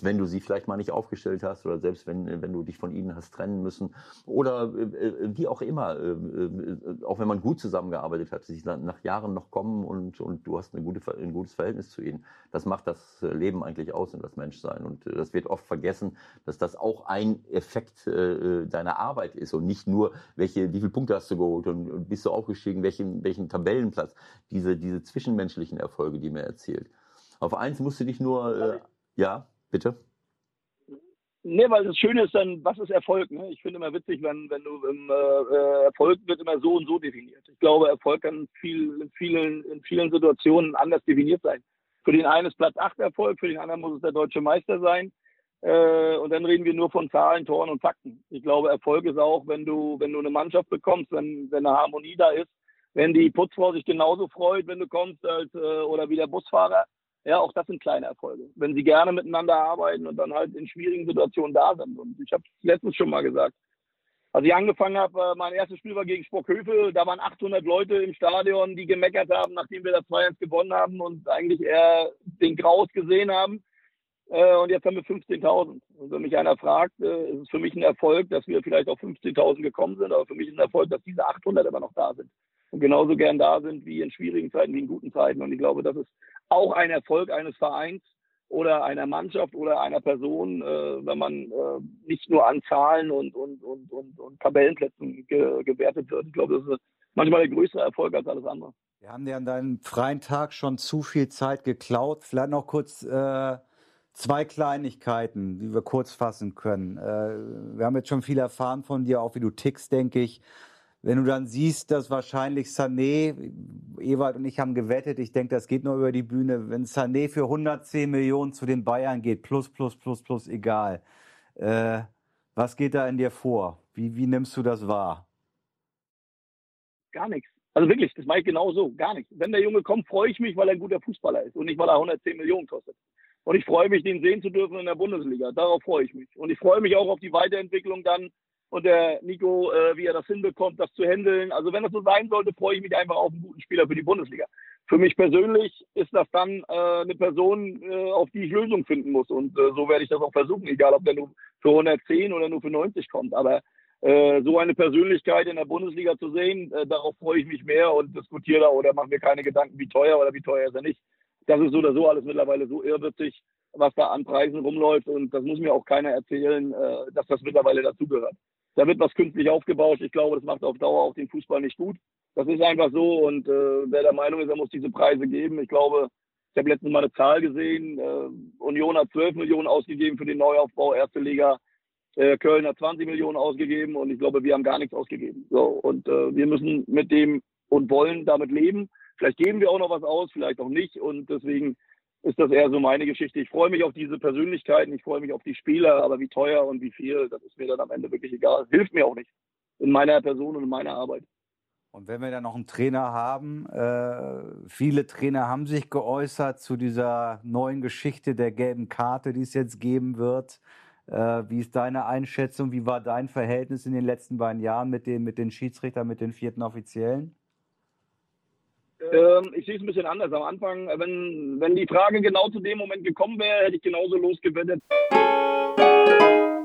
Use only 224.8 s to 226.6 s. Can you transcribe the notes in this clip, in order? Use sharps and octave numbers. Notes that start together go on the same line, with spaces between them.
D5
C#4 G#4 A4
C#4 G#4 D5 F#5
A#4 C#5
D#4 F5 B5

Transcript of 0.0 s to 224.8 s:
wenn du sie vielleicht mal nicht aufgestellt hast oder selbst wenn, wenn du dich von ihnen hast trennen müssen oder äh, wie auch immer, auch wenn man gut zusammengearbeitet hat, sich nach Jahren noch kommen und, und du hast eine gute, ein gutes Verhältnis zu ihnen. Das macht das Leben eigentlich aus und das Menschsein. Und das wird oft vergessen, dass das auch ein Effekt deiner Arbeit ist und nicht nur, welche, wie viele Punkte hast du geholt und bist du aufgestiegen, welchen, welchen Tabellenplatz, diese, diese zwischenmenschlichen Erfolge, die man erzielt. Auf eins musst du dich nur, äh, ja, bitte. Nee, weil das Schöne ist dann, was ist Erfolg? Ne? Ich finde immer witzig, wenn, wenn du im äh, äh, Erfolg wird immer so und so definiert. Ich glaube, Erfolg kann viel, in, vielen, in vielen Situationen anders definiert sein. Für den einen ist Platz 8 Erfolg, für den anderen muss es der deutsche Meister sein. Äh, und dann reden wir nur von Zahlen, Toren und Fakten. Ich glaube, Erfolg ist auch, wenn du, wenn du eine Mannschaft bekommst, wenn, wenn eine Harmonie da ist, wenn die Putzfrau sich genauso freut, wenn du kommst, als, äh, oder wie der Busfahrer. Ja, auch das sind kleine Erfolge. Wenn sie gerne miteinander arbeiten und dann halt in schwierigen Situationen da sind. Und ich habe es letztens schon mal gesagt. Als ich angefangen habe, äh, mein erstes Spiel war gegen Spockhöfe, da waren 800 Leute im Stadion, die gemeckert haben, nachdem wir das 2-1 gewonnen haben und eigentlich eher den Graus gesehen haben. Äh, und jetzt haben wir 15.000. Und wenn mich einer fragt, äh, ist es für mich ein Erfolg, dass wir vielleicht auf 15.000 gekommen sind, aber für mich ist ein Erfolg, dass diese 800 immer noch da sind. Und genauso gern da sind wie in schwierigen Zeiten, wie in guten Zeiten. Und ich glaube, das ist auch ein Erfolg eines Vereins oder einer Mannschaft oder einer Person, äh, wenn man äh, nicht nur an Zahlen und, und, und, und, und Tabellenplätzen ge gewertet wird. Ich glaube, das ist manchmal der größere Erfolg als alles andere. Wir haben dir an deinem freien Tag schon zu viel Zeit geklaut. Vielleicht noch kurz äh, zwei Kleinigkeiten, die wir kurz fassen können. Äh, wir haben jetzt schon viel erfahren von dir, auch wie du tickst, denke ich. Wenn du dann siehst, dass wahrscheinlich Sané, Ewald und ich haben gewettet, ich denke, das geht nur über die Bühne, wenn Sané für 110 Millionen zu den Bayern geht, plus, plus, plus, plus, egal. Äh, was geht da in dir vor? Wie, wie nimmst du das wahr? Gar nichts. Also wirklich, das mache ich genau so, gar nicht. Wenn der Junge kommt, freue ich mich, weil er ein guter Fußballer ist und nicht, weil er 110 Millionen kostet. Und ich freue mich, den sehen zu dürfen in der Bundesliga. Darauf freue ich mich. Und ich freue mich auch auf die Weiterentwicklung dann und der Nico, äh, wie er das hinbekommt, das zu handeln. Also wenn das so sein sollte, freue ich mich einfach auf einen guten Spieler für die Bundesliga. Für mich persönlich ist das dann äh, eine Person, äh, auf die ich Lösungen finden muss. Und äh, so werde ich das auch versuchen, egal ob der nur für 110 oder nur für 90 kommt. Aber äh, so eine Persönlichkeit in der Bundesliga zu sehen, äh, darauf freue ich mich mehr und diskutiere da oder mache mir keine Gedanken, wie teuer oder wie teuer ist er nicht. Das ist so oder so alles mittlerweile so irrwitzig, was da an Preisen rumläuft und das muss mir auch keiner erzählen, äh, dass das mittlerweile dazugehört. Da wird was künstlich aufgebaut. Ich glaube, das macht auf Dauer auch den Fußball nicht gut. Das ist einfach so und äh, wer der Meinung ist, er muss diese Preise geben, ich glaube, ich habe letztens mal eine Zahl gesehen, äh, Union hat 12 Millionen ausgegeben für den Neuaufbau, erste Liga äh, Köln hat 20 Millionen ausgegeben und ich glaube, wir haben gar nichts ausgegeben. So, und äh, wir müssen mit dem und wollen damit leben. Vielleicht geben wir auch noch was aus, vielleicht auch nicht. Und deswegen ist das eher so meine Geschichte. Ich freue mich auf diese Persönlichkeiten, ich freue mich auf die Spieler, aber wie teuer und wie viel, das ist mir dann am Ende wirklich egal. Hilft mir auch nicht in meiner Person und in meiner Arbeit. Und wenn wir dann noch einen Trainer haben, äh, viele Trainer haben sich geäußert zu dieser neuen Geschichte der gelben Karte, die es jetzt geben wird. Äh, wie ist deine Einschätzung? Wie war dein Verhältnis in den letzten beiden Jahren mit den, mit den Schiedsrichtern, mit den vierten Offiziellen? Ähm, ich sehe es ein bisschen anders. Am Anfang, wenn, wenn die Frage genau zu dem Moment gekommen wäre, hätte ich genauso losgewettet